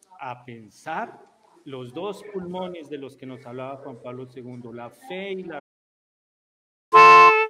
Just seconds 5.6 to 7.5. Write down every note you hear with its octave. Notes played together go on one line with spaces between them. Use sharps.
F4 A4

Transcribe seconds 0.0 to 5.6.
a pensar los dos pulmones de los que nos hablaba Juan Pablo II, la fe y la